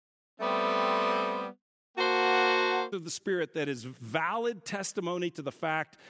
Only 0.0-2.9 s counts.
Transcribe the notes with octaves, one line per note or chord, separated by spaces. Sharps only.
G3 A3 B3 C4
A#3 F#4 C5 F#5 A5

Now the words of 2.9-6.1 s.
of the Spirit that is valid testimony to the fact